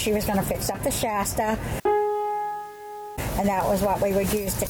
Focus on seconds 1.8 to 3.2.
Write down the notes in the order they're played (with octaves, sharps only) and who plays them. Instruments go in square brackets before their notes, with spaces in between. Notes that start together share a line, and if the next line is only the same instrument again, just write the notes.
[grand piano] G#4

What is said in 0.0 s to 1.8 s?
She was going to fix up the Shasta,